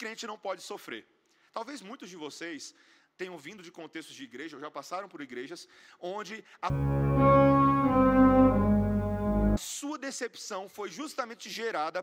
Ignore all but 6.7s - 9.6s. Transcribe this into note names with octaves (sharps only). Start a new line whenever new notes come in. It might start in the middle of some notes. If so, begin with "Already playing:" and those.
Already playing: C#2 C#3
C#4
G1 G2 C4
G#3
G#1 G2